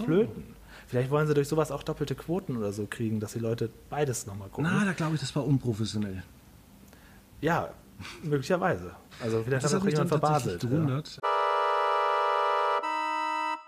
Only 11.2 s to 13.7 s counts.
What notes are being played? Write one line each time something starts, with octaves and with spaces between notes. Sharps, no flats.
G#4 A#4 B4 D5 E5
D#4 B5 E6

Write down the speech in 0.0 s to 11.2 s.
flöten. Vielleicht wollen sie durch sowas auch doppelte Quoten oder so kriegen, dass die Leute beides nochmal gucken. Na, da glaube ich, das war unprofessionell. Ja, möglicherweise. Also vielleicht das hat auch jemand verbaselt. Gewundert.